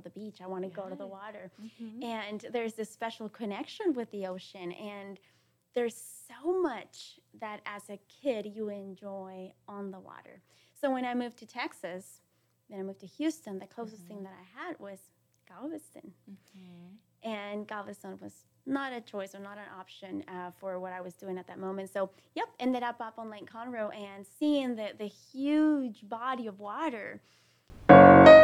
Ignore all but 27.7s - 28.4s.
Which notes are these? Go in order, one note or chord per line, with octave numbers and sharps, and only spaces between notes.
F#1 C#5
D#5